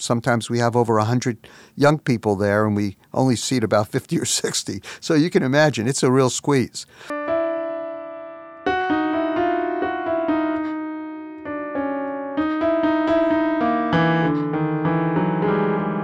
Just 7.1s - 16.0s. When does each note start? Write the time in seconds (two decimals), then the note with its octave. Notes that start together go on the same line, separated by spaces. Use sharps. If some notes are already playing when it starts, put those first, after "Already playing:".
Already playing: D4
7.28 E4
8.66 F#4
8.90 D#4
9.13 E4
9.36 F4
9.82 F#4
10.06 E4
10.28 D#4
11.45 D4
11.75 C#4
12.37 D#4
12.61 E4
12.83 D#4
13.07 E4
13.31 D#4
13.61 A#3
13.93 E3
14.23 D3
14.53 D#3
14.85 E3
15.16 F#3
15.42 G#3
15.47 G3
15.77 G#3